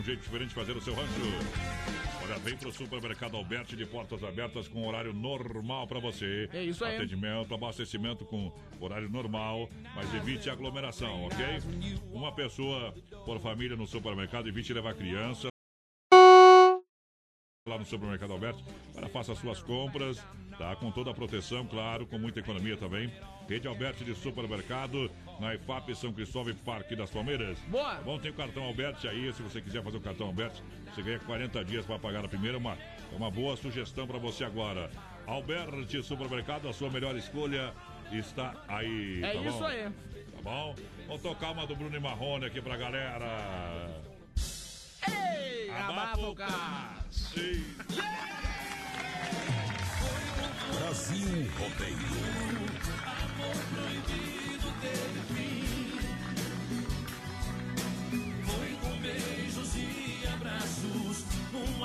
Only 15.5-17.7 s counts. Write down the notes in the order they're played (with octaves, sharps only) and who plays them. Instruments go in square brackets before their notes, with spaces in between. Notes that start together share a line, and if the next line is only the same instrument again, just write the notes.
[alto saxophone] F#4